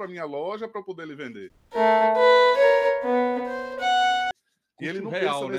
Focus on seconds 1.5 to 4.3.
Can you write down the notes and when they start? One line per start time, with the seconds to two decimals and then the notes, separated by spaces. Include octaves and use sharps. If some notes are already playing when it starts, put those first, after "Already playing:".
1.73 A3 A#4
2.17 B4
2.57 A#4 C#5
3.03 B3
3.46 C5
3.80 F#5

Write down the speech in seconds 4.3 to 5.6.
Custo e ele não real, pensa né?